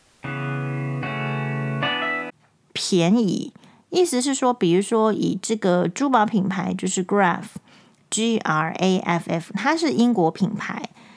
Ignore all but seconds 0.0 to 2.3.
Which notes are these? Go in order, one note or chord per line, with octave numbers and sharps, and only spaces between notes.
C#3 E3 B3
C#3 E3 A3 C#4 F#4
E3 B3 D4 D5
E5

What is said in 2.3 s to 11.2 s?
便宜。意思是说，比如说以这个珠宝品牌就是 Graff。G R A F F，它是英国品牌。